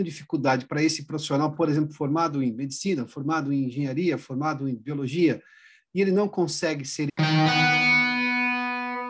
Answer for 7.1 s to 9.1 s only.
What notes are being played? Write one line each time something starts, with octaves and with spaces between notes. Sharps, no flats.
D#3 G5
B3 F#5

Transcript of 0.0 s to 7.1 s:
dificuldade para esse profissional, por exemplo, formado em medicina, formado em engenharia, formado em biologia, e ele não consegue ser